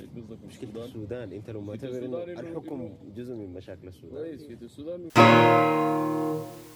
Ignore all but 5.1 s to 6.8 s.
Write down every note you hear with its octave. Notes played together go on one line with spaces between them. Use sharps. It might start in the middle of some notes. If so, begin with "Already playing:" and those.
A#2 D#3 F4 B4 C#5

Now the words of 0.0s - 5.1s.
قصدك مشكلة السودان؟ السودان أنت لو معتبر انه إنه- الحكم جزء من مشاكل السودان. كويس في السودان